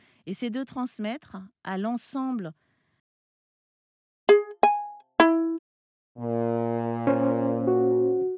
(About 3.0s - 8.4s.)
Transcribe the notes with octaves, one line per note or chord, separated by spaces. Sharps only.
G#4
G#5
E4
A#2
C#4 C5
F#4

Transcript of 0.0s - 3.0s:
et c'est de transmettre à l'ensemble